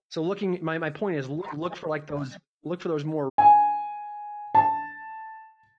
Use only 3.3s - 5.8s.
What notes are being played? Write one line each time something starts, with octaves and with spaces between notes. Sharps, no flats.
G#5
A5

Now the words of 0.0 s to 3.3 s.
So looking, my my point is look, look for like those look for those more